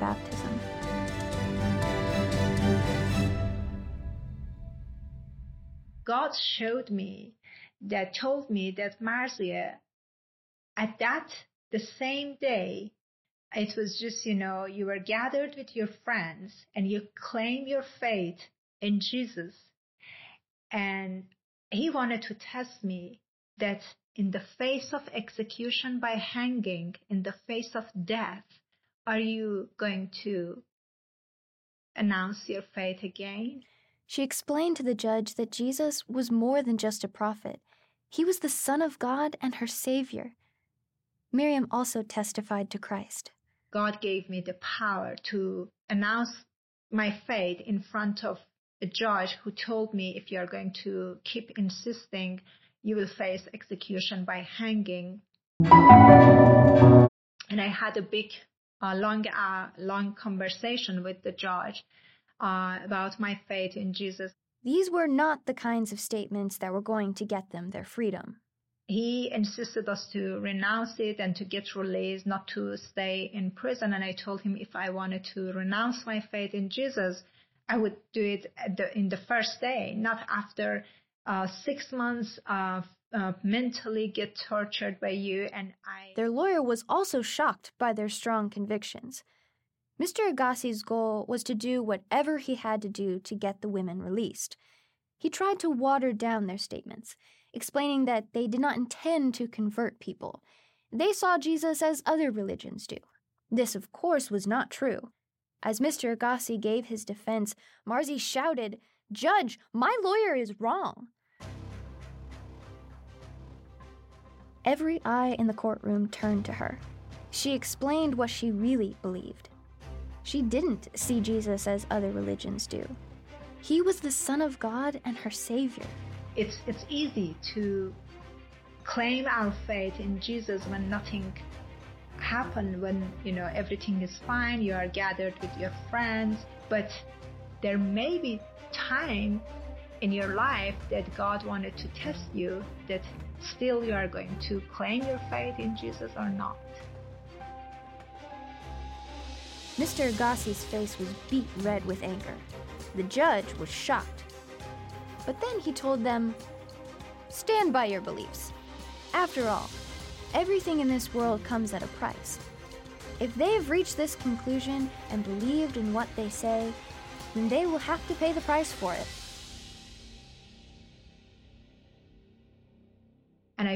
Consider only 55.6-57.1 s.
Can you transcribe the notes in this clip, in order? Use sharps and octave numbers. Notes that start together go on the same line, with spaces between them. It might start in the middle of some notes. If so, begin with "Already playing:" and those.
Already playing: E3
E3 B5
A2 F#5
B2 D5
B2
B2
B2
B2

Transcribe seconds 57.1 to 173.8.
And I had a big, uh, long, uh, long conversation with the judge uh, about my faith in Jesus. These were not the kinds of statements that were going to get them their freedom he insisted us to renounce it and to get released, not to stay in prison. And I told him if I wanted to renounce my faith in Jesus, I would do it the, in the first day, not after uh, six months of uh, mentally get tortured by you. And I. Their lawyer was also shocked by their strong convictions. Mr. Agassi's goal was to do whatever he had to do to get the women released. He tried to water down their statements, explaining that they did not intend to convert people. They saw Jesus as other religions do. This, of course, was not true. As Mr. Agassi gave his defense, Marzi shouted, Judge, my lawyer is wrong. Every eye in the courtroom turned to her. She explained what she really believed. She didn't see Jesus as other religions do. He was the Son of God and her Savior. It's, it's easy to claim our faith in Jesus when nothing happen when you know everything is fine you are gathered with your friends but there may be time in your life that god wanted to test you that still you are going to claim your faith in jesus or not mr agassi's face was beet red with anger the judge was shocked but then he told them stand by your beliefs after all Everything in this world comes at a price. If they have reached this conclusion and believed in what they say, then they will have to pay the price for it. And I